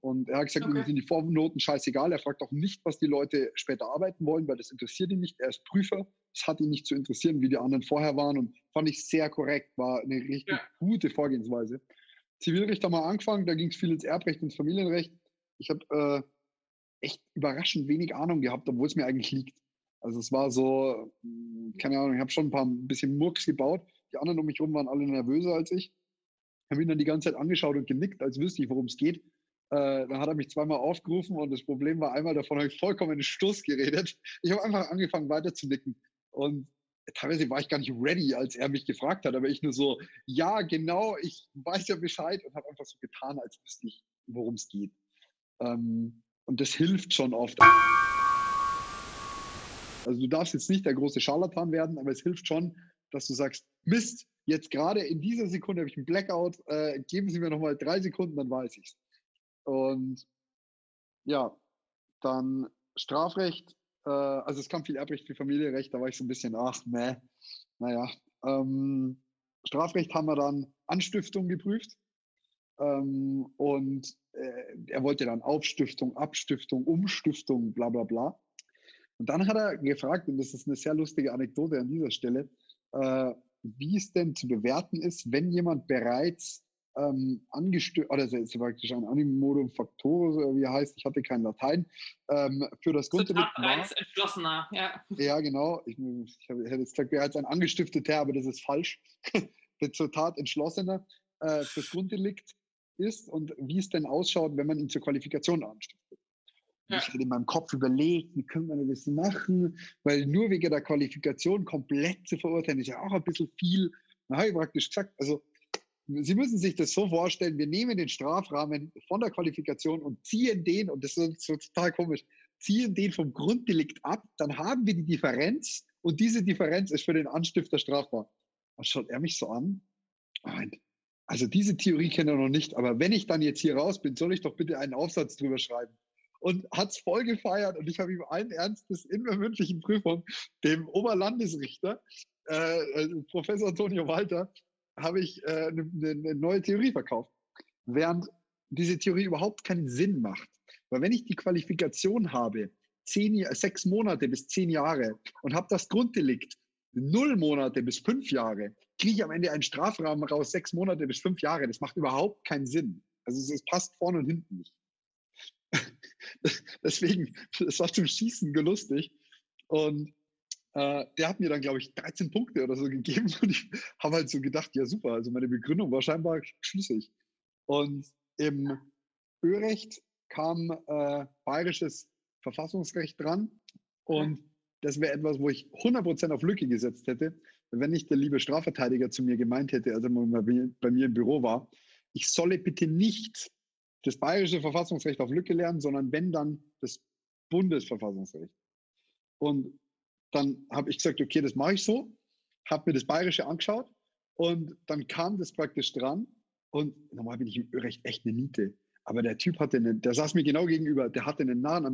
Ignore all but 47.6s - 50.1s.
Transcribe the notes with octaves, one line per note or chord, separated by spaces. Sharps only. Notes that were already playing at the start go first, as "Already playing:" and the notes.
C#6 D6 F6 G6 C#7 D7